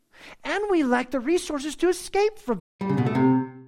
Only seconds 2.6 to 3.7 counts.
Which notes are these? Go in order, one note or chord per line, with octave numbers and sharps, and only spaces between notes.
G3
C#3
B2
A3
C3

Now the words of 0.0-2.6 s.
and we lack the resources to escape from